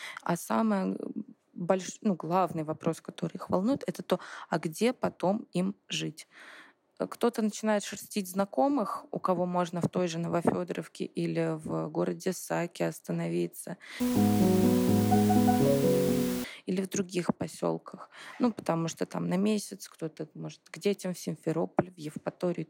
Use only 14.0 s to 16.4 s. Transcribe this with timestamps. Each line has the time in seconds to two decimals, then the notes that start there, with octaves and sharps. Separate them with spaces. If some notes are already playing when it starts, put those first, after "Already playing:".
Already playing: B3
14.15 G#2
14.40 F#3
14.63 B3
14.88 G#2
15.11 G#3 F#5
15.29 F#5
15.35 B3
15.47 F#5
15.60 C#3
15.65 C#5
15.83 F#3 B4
16.08 B3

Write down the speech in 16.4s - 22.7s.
или в других поселках. Ну, потому что там на месяц кто-то может к детям в Симферополь, в Евпаторию и